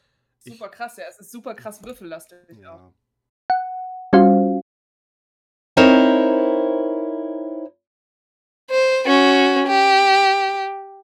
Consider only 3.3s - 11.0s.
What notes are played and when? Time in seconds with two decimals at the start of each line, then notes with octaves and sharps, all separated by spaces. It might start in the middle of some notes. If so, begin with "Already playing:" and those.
3.50 F#5
4.13 G3 C#4 F4 F#4 C5 F5
5.77 C4 D#4 E4 A#4 C5 C#5
8.70 C5
9.06 C#4 F#4
9.67 G4